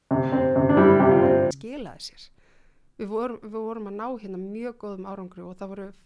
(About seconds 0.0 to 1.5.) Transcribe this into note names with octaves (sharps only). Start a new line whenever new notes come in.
C3
C4
C3
D4
G3 E4
C3 G4
F4
C4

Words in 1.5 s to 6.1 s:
skilaði sér við vorum, við vorum að ná hérna mjög góðum árangru og það voru,